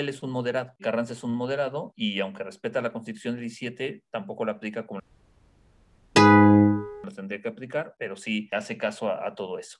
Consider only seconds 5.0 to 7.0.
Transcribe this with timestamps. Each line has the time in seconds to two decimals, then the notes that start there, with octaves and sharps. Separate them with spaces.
6.16 G#2 G#4 B4